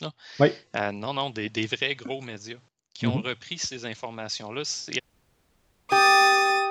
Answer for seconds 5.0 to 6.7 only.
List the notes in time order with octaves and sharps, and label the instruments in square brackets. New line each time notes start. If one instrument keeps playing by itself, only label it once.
[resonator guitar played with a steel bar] G4 [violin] D#6 A6